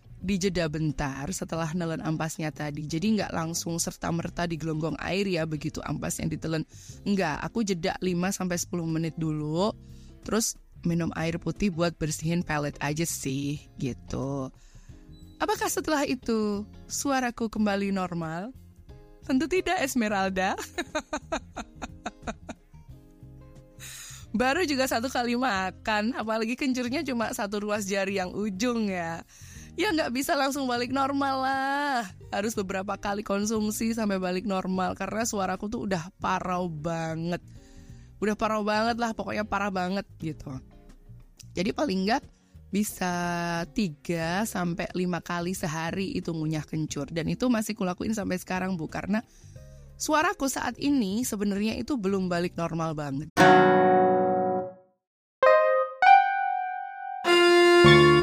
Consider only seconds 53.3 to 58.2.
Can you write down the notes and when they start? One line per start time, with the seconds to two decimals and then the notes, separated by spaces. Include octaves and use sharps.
53.37 G2 B2 D#3 F#3
55.43 C5 D#5
56.02 F#5 G5
57.25 F4 F5
57.84 D2 C#6 A6